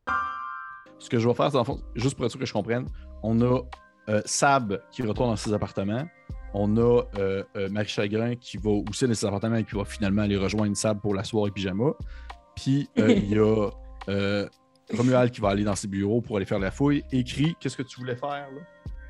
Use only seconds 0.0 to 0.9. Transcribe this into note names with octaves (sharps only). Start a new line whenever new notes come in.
C6 D6 E6 F6 G6